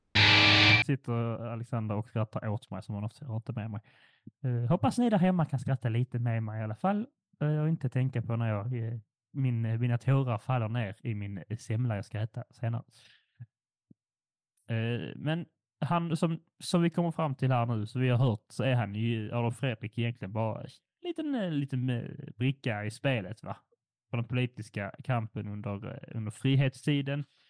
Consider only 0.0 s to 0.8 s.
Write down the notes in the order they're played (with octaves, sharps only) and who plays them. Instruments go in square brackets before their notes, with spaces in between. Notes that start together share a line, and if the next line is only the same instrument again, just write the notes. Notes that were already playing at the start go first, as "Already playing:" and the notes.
[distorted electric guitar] G#2 D4